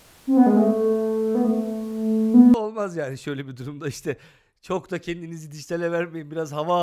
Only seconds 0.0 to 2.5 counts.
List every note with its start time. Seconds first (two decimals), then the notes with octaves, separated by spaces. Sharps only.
0.27 C4
0.37 B3
0.46 G#3
0.57 A3
1.35 B3
1.44 A3
2.34 B3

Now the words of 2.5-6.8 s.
olmaz yani şöyle bir durumda işte çok da kendinizi dijitale vermeyin biraz hava